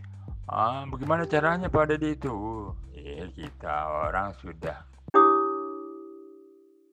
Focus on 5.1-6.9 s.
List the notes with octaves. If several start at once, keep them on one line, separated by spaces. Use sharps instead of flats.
D4 E4 G4 C#5 D6 D#6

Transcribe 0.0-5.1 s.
Ah, bagaimana caranya pada itu? Ya kita orang sudah